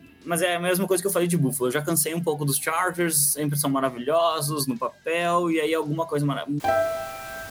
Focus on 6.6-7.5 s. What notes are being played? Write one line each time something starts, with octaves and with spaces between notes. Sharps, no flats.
E5 G5